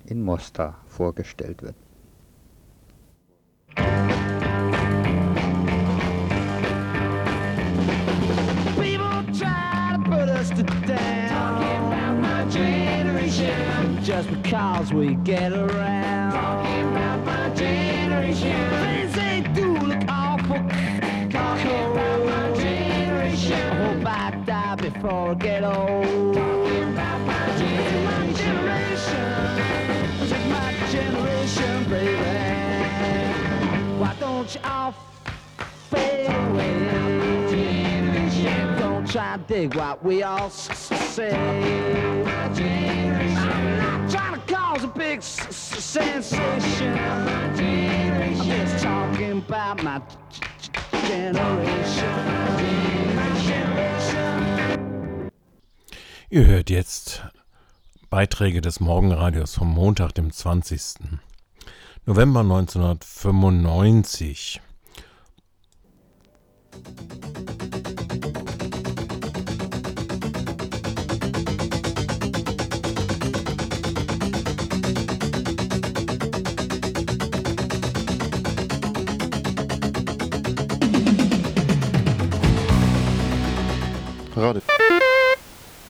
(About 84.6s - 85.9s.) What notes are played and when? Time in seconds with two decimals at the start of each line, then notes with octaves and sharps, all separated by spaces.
84.69 D5
84.79 A4
84.90 F4
85.01 C5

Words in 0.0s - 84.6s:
in Mostar vorgestellt wird. just because we get around. Talking about my generation. I die before I get old. Talking about my generation. Is my generation, baby. Why don't you all fade away? Don't try to dig what we all say. I'm not trying to cause a big sensation. I'm just talking about my generation. Ihr hört jetzt Beiträge des Morgenradios vom Montag, dem 20. November 1995. Radio